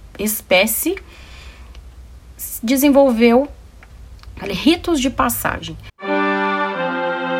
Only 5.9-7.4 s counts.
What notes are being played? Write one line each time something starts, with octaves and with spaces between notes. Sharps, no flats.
G3 D4 D5
F3 C4 C5